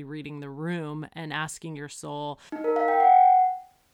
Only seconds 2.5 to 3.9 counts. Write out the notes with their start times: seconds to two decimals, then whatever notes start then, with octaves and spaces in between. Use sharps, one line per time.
2.52 D#4
2.64 A#4
2.76 F5
2.88 G5
3.00 F#5